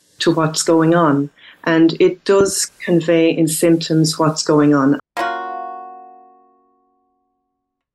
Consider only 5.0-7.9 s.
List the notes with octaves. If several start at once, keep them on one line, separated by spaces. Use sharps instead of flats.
A#3 C#4 F4 F#4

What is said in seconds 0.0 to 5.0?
to what's going on and it does convey in symptoms what's going on.